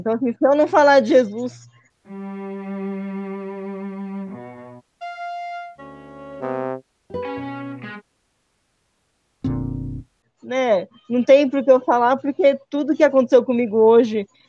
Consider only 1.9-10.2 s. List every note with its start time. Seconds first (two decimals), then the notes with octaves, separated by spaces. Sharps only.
2.07 G3
4.31 B2
5.02 F5
5.78 D2 C#4
6.41 C3 G#3 B3
7.10 G4 B4
7.25 C#4 G#5
7.37 B2
7.84 G#3
9.44 F1 A#2 D3 C4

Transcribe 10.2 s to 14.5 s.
né? Não tem por que eu falar, porque tudo que aconteceu comigo hoje,